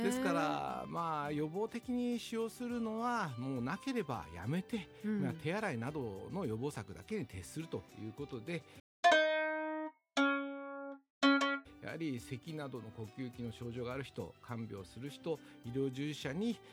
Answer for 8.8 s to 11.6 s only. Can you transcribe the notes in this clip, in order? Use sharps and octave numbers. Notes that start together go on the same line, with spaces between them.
F4
D#4
C#4
C#4
C#4